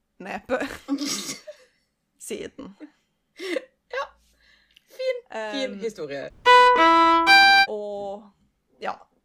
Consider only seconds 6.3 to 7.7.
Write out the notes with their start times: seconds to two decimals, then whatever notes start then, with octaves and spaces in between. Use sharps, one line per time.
6.46 B4
6.78 E4
7.27 G5